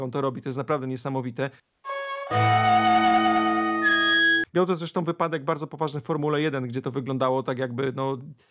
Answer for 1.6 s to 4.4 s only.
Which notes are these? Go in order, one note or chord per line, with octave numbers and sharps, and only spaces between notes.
C#5
A2 E3 D#5 F#5
G#6